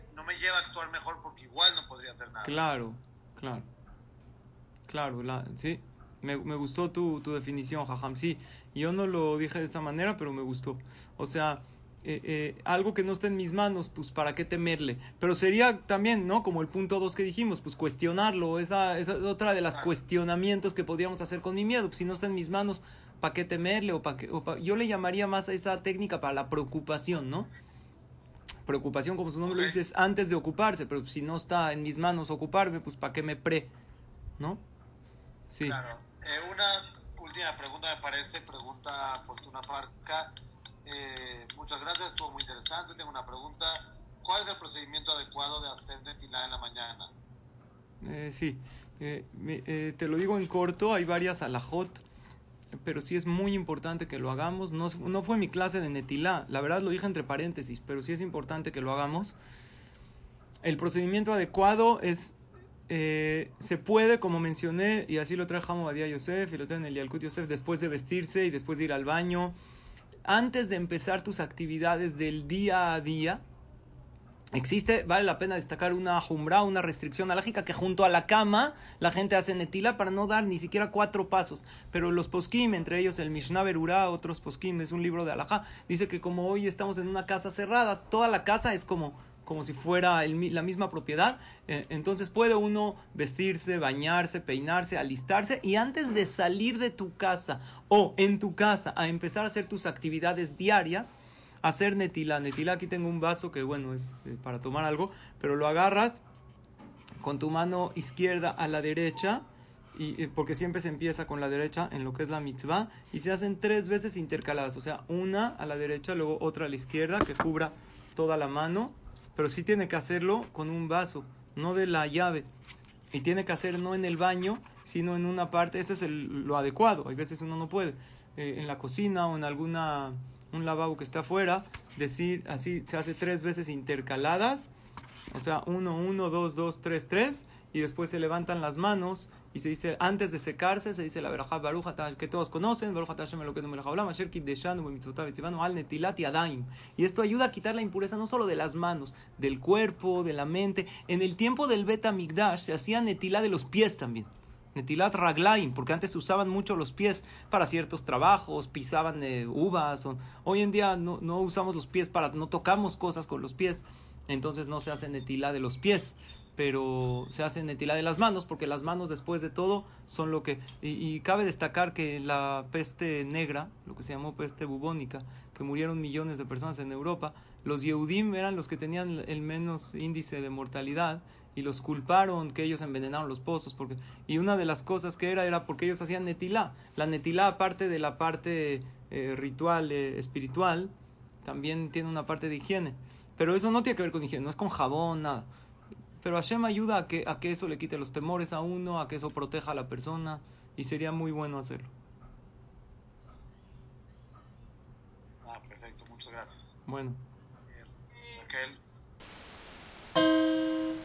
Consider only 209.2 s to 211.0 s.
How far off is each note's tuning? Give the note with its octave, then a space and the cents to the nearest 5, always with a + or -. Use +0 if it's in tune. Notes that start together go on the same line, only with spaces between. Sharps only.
D#4 +40 C5 +0